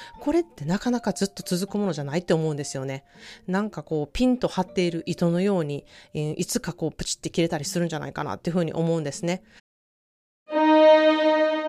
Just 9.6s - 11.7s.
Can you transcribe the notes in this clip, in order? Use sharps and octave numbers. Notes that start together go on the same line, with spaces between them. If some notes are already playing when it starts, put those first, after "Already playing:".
D#4 D#5